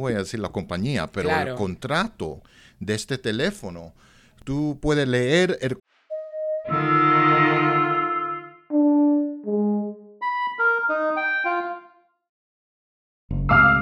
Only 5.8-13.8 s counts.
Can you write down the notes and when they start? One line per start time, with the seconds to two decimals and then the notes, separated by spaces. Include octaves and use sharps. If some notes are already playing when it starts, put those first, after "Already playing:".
6.10 D#5
6.70 D3 D#3 F4 E6
8.71 D4
9.45 G#3
10.22 B5
10.59 A#4
10.89 D#4
11.17 G5
11.45 F4
13.31 F#1
13.49 C#2 A2 C3 F5 D6 E6 F6 C7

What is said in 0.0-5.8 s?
voy a decir la compañía, pero el contrato de este teléfono Tú puedes leer el